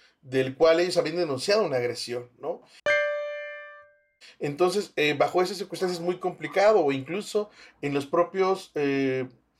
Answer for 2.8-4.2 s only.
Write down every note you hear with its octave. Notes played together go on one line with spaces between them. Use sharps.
D5 G6 C7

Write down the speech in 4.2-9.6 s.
Entonces, eh, bajo esas circunstancias es muy complicado o incluso en los propios eh,